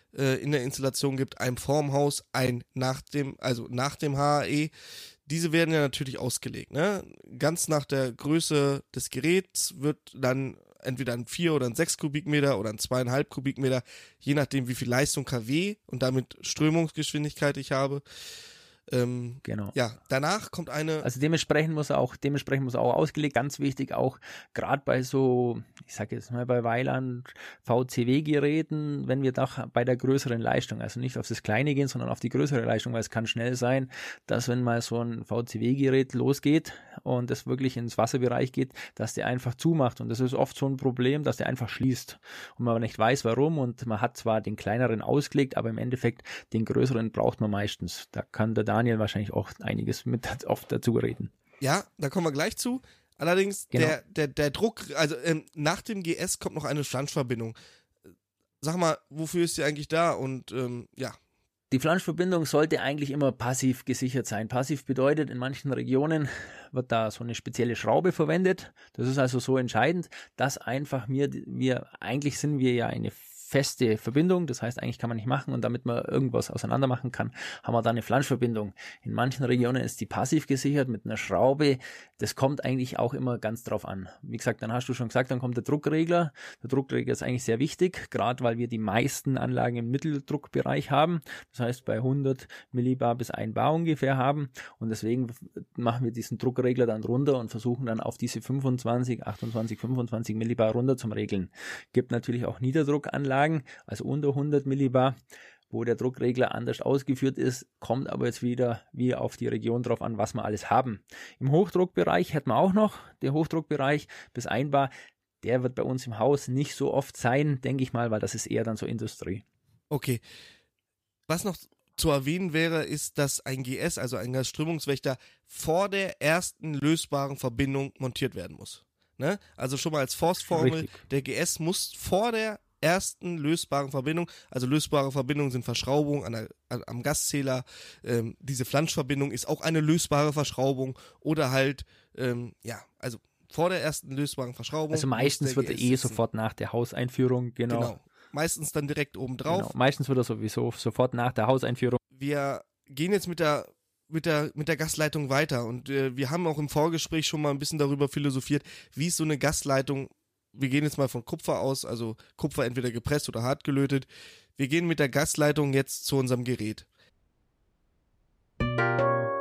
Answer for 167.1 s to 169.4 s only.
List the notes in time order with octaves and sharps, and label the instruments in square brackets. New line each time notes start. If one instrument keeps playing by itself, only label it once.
[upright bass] B2 [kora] D5
[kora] F4 G4 A#4
[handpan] C#5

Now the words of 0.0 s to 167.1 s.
äh, in der Installation gibt, ein vorm Haus, ein nach dem, also nach dem HAE diese werden ja natürlich ausgelegt. Ne? Ganz nach der Größe des Geräts wird dann entweder ein 4 oder ein 6 Kubikmeter oder ein 2,5 Kubikmeter, je nachdem wie viel Leistung kW und damit Strömungsgeschwindigkeit ich habe, ähm, genau. Ja, danach kommt eine. Also dementsprechend muss auch, dementsprechend muss auch ausgelegt. Ganz wichtig auch, gerade bei so, ich sage jetzt mal bei Weiland VCW-Geräten, wenn wir doch bei der größeren Leistung, also nicht auf das kleine gehen, sondern auf die größere Leistung, weil es kann schnell sein, dass wenn mal so ein VCW-Gerät losgeht und es wirklich ins Wasserbereich geht, dass der einfach zumacht. Und das ist oft so ein Problem, dass der einfach schließt und man aber nicht weiß, warum. Und man hat zwar den kleineren ausgelegt, aber im Endeffekt den größeren braucht man meistens. Da kann der Daniel wahrscheinlich auch einiges mit oft dazu reden. Ja, da kommen wir gleich zu. Allerdings, genau. der, der, der Druck, also ähm, nach dem GS kommt noch eine Flanschverbindung. Sag mal, wofür ist die eigentlich da? Und ähm, ja. Die Flanschverbindung sollte eigentlich immer passiv gesichert sein. Passiv bedeutet, in manchen Regionen wird da so eine spezielle Schraube verwendet. Das ist also so entscheidend, dass einfach mir, wir, eigentlich sind wir ja eine feste Verbindung, das heißt eigentlich kann man nicht machen und damit man irgendwas auseinander machen kann, haben wir da eine Flanschverbindung. In manchen Regionen ist die passiv gesichert mit einer Schraube. Das kommt eigentlich auch immer ganz drauf an. Wie gesagt, dann hast du schon gesagt, dann kommt der Druckregler. Der Druckregler ist eigentlich sehr wichtig, gerade weil wir die meisten Anlagen im Mitteldruckbereich haben. Das heißt bei 100 Millibar bis 1 Bar ungefähr haben und deswegen machen wir diesen Druckregler dann runter und versuchen dann auf diese 25, 28, 25 Millibar runter zum Regeln. Gibt natürlich auch Niederdruckanlagen, also unter 100 Millibar wo der Druckregler anders ausgeführt ist, kommt aber jetzt wieder wie auf die Region drauf an, was wir alles haben. Im Hochdruckbereich hätten wir auch noch, der Hochdruckbereich bis einbar, der wird bei uns im Haus nicht so oft sein, denke ich mal, weil das ist eher dann so Industrie. Okay. Was noch zu erwähnen wäre, ist, dass ein GS, also ein Gasströmungswächter, vor der ersten lösbaren Verbindung montiert werden muss. Ne? Also schon mal als Forstformel, der GS muss vor der ersten lösbaren Verbindung, also lösbare Verbindungen sind Verschraubung an der, an, am Gaszähler, ähm, diese Flanschverbindung ist auch eine lösbare Verschraubung oder halt, ähm, ja, also vor der ersten lösbaren Verschraubung. Also meistens wird er eh sofort nach der Hauseinführung, genau. genau. Meistens dann direkt oben drauf. Genau. Meistens wird er sowieso sofort nach der Hauseinführung. Wir gehen jetzt mit der mit der mit der Gasleitung weiter und äh, wir haben auch im Vorgespräch schon mal ein bisschen darüber philosophiert, wie ist so eine Gasleitung wir gehen jetzt mal von Kupfer aus, also Kupfer entweder gepresst oder hart gelötet. Wir gehen mit der Gasleitung jetzt zu unserem Gerät.